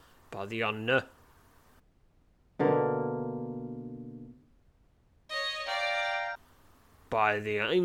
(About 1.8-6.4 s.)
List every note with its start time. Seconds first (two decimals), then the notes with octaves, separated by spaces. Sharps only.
2.59 B2 D3 A#3
5.30 C#5 D#5
5.67 D5 F5 G5 A#5